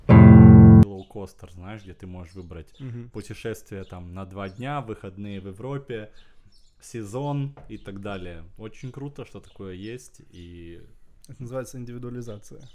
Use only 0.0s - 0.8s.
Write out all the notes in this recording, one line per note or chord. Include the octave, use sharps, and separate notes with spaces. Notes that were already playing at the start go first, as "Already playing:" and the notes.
C2 F2 A2